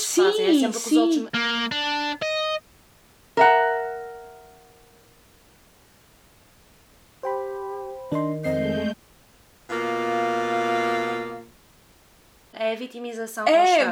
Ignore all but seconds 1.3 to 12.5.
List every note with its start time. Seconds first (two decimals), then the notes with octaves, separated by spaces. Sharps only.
1.34 A#3
1.72 D4
2.22 D#5
3.37 A#4 E5 F#5
7.23 G4 C5 G5 B5
8.12 D#3 D4 D#5 C6
8.44 F2 G#3 A3 C4 D#5 G6 C7
9.70 B2 A#3 F4